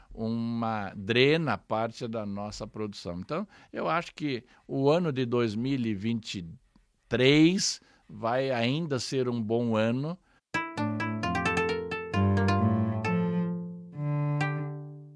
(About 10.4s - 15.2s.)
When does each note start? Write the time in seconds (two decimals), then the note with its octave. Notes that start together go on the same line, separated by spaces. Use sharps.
10.54 E4
10.77 A2 D4
11.00 E4
11.22 F2 F4
11.35 G4
11.45 A4
11.57 A4
11.69 A#4
11.91 A4
12.14 G2 F4
12.37 A#3
12.48 F4
12.59 A2
13.04 F3 A4
13.95 D3
14.41 G4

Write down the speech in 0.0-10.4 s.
uma drena parte da nossa produção. Então, eu acho que o ano de 2023 vai ainda ser um bom ano